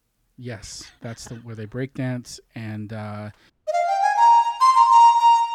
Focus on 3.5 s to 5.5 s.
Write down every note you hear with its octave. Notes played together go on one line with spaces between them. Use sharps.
D#5
F5
G5
G#5
A#5
C6
A#5
A#5
A#5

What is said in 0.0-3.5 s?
Yes, that's the, where they break dance. And uh,